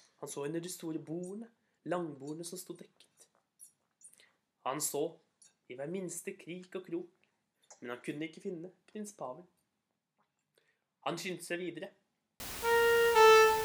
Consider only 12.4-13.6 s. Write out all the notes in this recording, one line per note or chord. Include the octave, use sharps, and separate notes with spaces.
A#4
A4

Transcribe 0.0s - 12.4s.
Han så under de store bordene langbordene som sto dekket. Han så i hver minste krik og krok, men han kunne ikke finne prins Pavel. Han skyndte seg videre